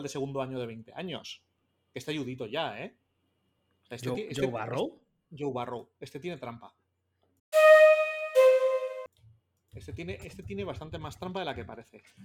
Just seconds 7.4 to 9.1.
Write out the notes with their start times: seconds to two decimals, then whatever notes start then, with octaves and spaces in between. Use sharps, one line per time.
7.54 D#5
8.35 C5